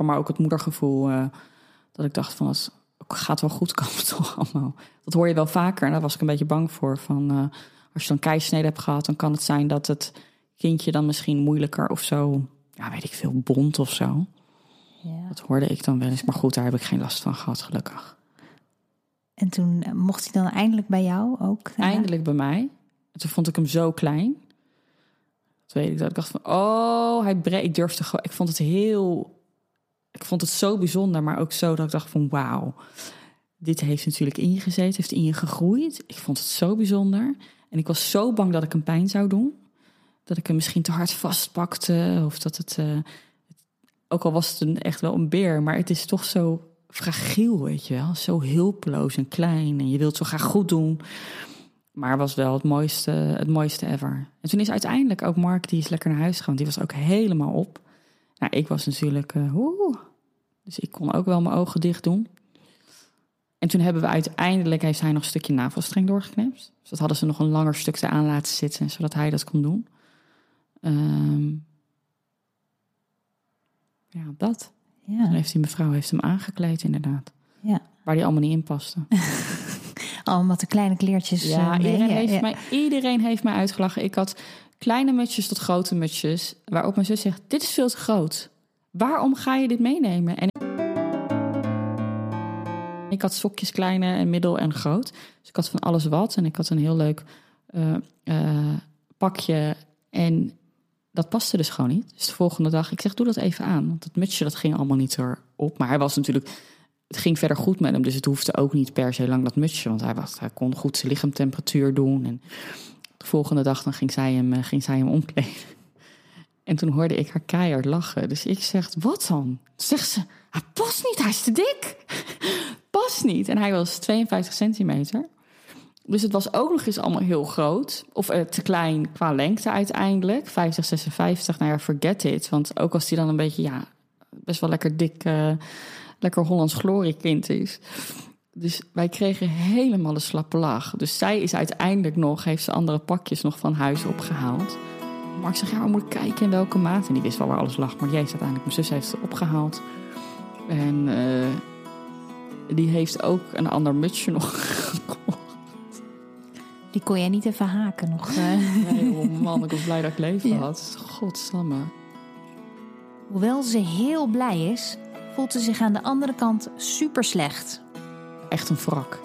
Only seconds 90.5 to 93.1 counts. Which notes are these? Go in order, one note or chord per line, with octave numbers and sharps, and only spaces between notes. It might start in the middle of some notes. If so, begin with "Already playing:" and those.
D4
G3 B3 C#4
E4 F#4
E3 D4 E4
C#4 D#4
A2 C#4 D#4
C#4
A2 C4 D4
A2
F3
F3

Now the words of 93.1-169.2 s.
ik had sokjes kleine en middel en groot. Dus ik had van alles wat. En ik had een heel leuk eh, eh, pakje. En dat paste dus gewoon niet. Dus de volgende dag, ik zeg, doe dat even aan. Want het mutsje, dat ging allemaal niet erop. Maar hij was natuurlijk... Het ging verder goed met hem, dus het hoefde ook niet per se lang dat mutsje. Want hij, was, hij kon goed zijn lichaamtemperatuur doen. En de volgende dag dan ging zij hem, eh, ging zij hem omkleden. En toen hoorde ik haar keihard lachen. Dus ik zeg, wat dan? Zegt ze, hij past niet, hij is te dik. past niet. En hij was 52 centimeter. Dus het was ook nog eens allemaal heel groot. Of eh, te klein qua lengte uiteindelijk. 50, 56, nou ja, forget it. Want ook als hij dan een beetje, ja, best wel lekker dik, eh, lekker Hollands gloriekind is. Dus wij kregen helemaal de slappe lach. Dus zij is uiteindelijk nog, heeft ze andere pakjes nog van huis opgehaald. Mark zegt, ja, we moeten kijken in welke maat. En die wist wel waar alles lag. Maar die heeft uiteindelijk, mijn zus heeft het opgehaald. En eh, die heeft ook een ander mutsje nog. Die kon jij niet even haken nog. eh. Nee, oh man, ik was blij dat ik leven Ja. had. Godsamme. Hoewel ze heel blij is, voelt ze zich aan de andere kant super slecht. Echt een wrak.